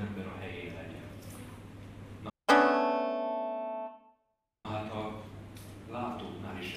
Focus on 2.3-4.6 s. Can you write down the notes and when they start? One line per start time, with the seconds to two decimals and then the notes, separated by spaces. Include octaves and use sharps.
2.49 A3 B3 C#4 D4